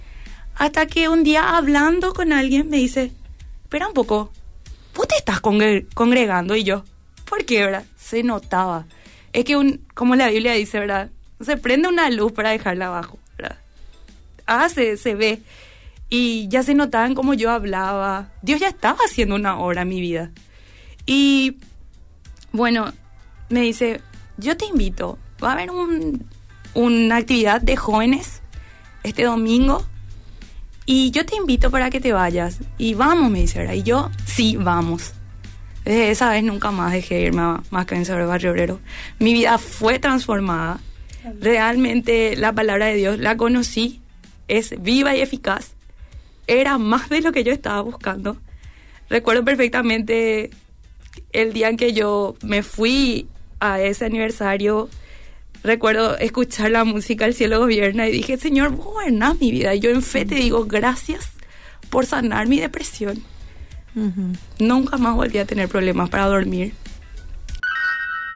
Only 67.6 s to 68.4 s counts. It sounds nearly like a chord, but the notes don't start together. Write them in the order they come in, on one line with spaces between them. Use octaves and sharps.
F#6 G6 E6 A#6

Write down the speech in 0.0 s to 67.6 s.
Hasta que un día hablando con alguien me dice, espera un poco, vos te estás congre congregando y yo, ¿por qué, verdad? Se notaba. Es que, un, como la Biblia dice, ¿verdad? Se prende una luz para dejarla abajo, ¿verdad? Ah, se, se ve. Y ya se notaban como yo hablaba. Dios ya estaba haciendo una obra en mi vida. Y bueno, me dice, yo te invito, va a haber un, una actividad de jóvenes este domingo y yo te invito para que te vayas. Y vamos, me dice, ¿verdad? Y yo, sí, vamos. Desde esa vez nunca más dejé de irme a, más que en sobre Barrio Obrero. Mi vida fue transformada. Realmente la palabra de Dios la conocí, es viva y eficaz. Era más de lo que yo estaba buscando. Recuerdo perfectamente el día en que yo me fui a ese aniversario, recuerdo escuchar la música El cielo gobierna y dije, Señor, vos gobernás mi vida. Y yo en fe te digo, gracias por sanar mi depresión. Uh -huh. Nunca más volví a tener problemas para dormir.